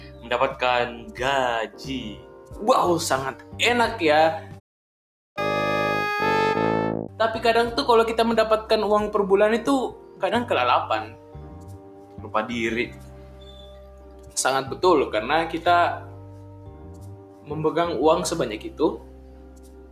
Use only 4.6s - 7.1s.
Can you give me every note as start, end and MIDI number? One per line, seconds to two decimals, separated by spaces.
5.38 6.01 32
5.38 6.72 68
5.38 5.96 74
6.20 6.51 31
6.20 6.54 69
6.55 7.06 33
6.55 6.92 69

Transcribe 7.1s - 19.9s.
Tapi kadang tuh kalau kita mendapatkan uang per bulan itu kadang kelalapan. Lupa diri. Sangat betul karena kita memegang uang sebanyak itu